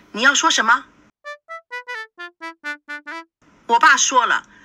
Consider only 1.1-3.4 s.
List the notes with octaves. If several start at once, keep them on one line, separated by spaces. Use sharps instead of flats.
D5
E5
B4
B4
A4
F4
E4
D4
D4
D4
E4